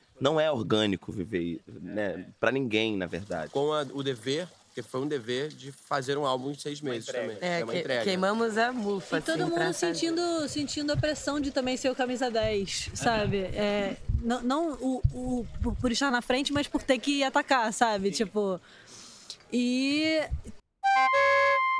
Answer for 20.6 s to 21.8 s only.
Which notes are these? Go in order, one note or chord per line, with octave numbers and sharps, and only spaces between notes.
G5
C6
C#5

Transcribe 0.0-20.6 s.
Não é orgânico viver, né? Para ninguém, na verdade. Com a, o dever porque foi um dever de fazer um álbum em seis meses também. É, é uma entrega. queimamos a mufa. E todo assim, mundo sentindo, sentindo a pressão de também ser o camisa 10, sabe? É, não não o, o, por, estar na frente, mas por ter que atacar, sabe? Sim. Tipo. E